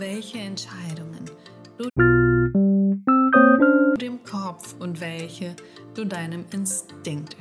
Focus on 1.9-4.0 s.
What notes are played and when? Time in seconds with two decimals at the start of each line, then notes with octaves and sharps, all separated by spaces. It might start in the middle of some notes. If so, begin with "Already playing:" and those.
1.97 B1 B2 B3 F4 F6 A6
2.55 G3
3.07 C4 E6
3.33 A#3 C4 C5 C#5 D#6 G6
3.58 C#4 D4 C5 F6